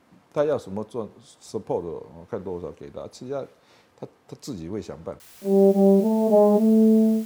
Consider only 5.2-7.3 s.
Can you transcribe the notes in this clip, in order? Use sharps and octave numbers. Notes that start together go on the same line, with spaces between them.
G3
G3
A3
G#3
A3